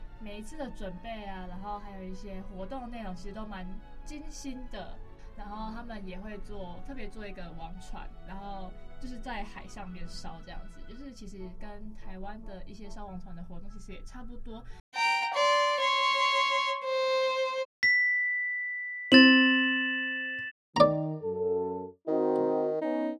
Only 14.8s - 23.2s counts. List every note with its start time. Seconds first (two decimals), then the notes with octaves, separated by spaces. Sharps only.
14.95 G5 A#5
15.34 D5 C6
15.81 C#5 C6
16.84 C5
17.83 B6
19.12 C4 A6 E7 F#7
20.76 D#3 D5 A#5
21.22 F#2 A4
22.08 D#3 C4 D#4 F#4
22.82 B3 C#4 D#4